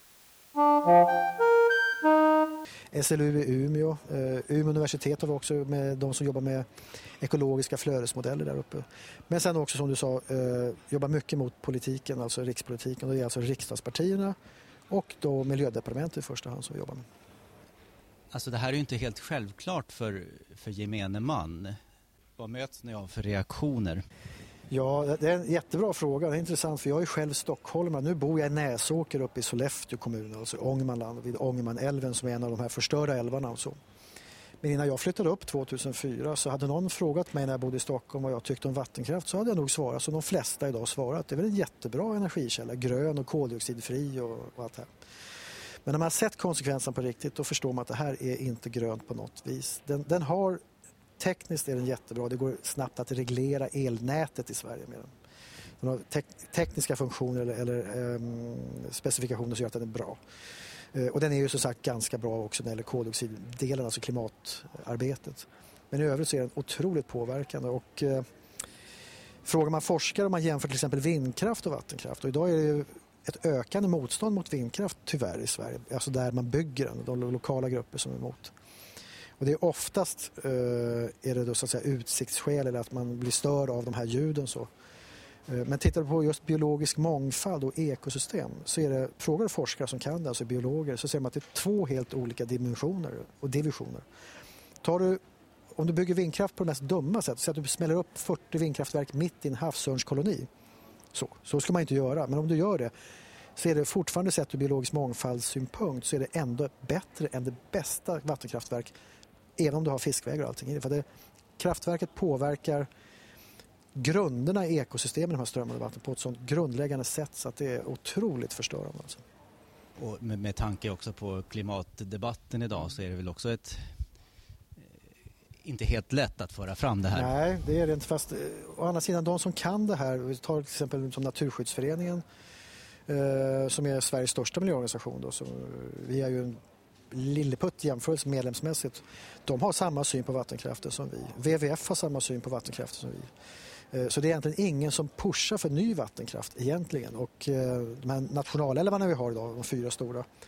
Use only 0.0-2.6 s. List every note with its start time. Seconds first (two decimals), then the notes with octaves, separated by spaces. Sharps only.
0.57 D4
0.86 F3
1.08 G5
1.40 A#4
1.70 G6
2.04 D#4